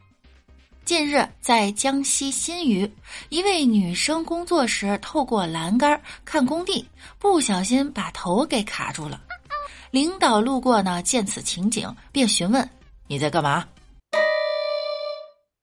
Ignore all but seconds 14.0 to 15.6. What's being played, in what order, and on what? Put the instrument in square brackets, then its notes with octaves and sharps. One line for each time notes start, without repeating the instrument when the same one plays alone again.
[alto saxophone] D5 [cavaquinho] D#5 B5